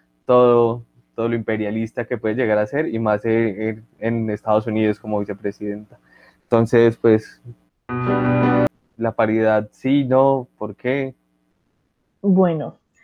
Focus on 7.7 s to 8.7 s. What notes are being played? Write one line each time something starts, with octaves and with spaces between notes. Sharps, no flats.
B2
G3 B3 D4
B2
G3 B3 D4